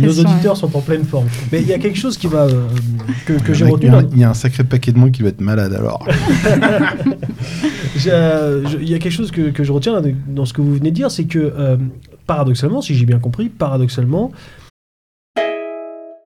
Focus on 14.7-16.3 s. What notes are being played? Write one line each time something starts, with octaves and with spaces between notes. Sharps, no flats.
E4 G#4 D#5 E5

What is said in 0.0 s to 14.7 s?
Nos auditeurs sont en pleine forme. Mais il y a quelque chose qui va euh, que, j'ai retenu. Il y, a un sacré paquet de monde qui va être malade alors. Il y a quelque chose que, je retiens dans ce que vous venez de dire, c'est que euh, paradoxalement, si j'ai bien compris, paradoxalement,